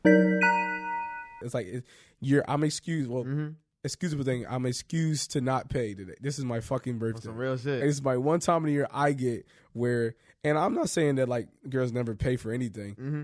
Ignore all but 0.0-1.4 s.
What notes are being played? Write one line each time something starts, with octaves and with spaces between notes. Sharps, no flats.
F#3 D#4 A#4 D5 G6 B6
A#5 F#6 B6 D#7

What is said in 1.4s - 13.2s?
It's like it, you're I'm excused. Well, Mm-hmm. Excusable thing. I'm excused to not pay today. This is my fucking birthday. some real shit. It's my one time of the year I get where, and I'm not saying that like girls never pay for anything, Mm-hmm.